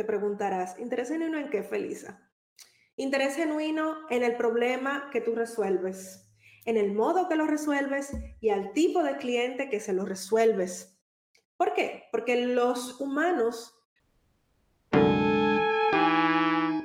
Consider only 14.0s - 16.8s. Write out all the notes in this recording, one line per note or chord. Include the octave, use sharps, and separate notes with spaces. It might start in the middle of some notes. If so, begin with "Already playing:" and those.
C2 F#2 D3 G#3 D4 A4 G#5
E3 D#4 G4